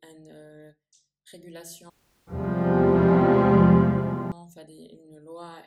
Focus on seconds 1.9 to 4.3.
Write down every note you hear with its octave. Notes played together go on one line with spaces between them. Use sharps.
E2 C3 F3 G3 G#3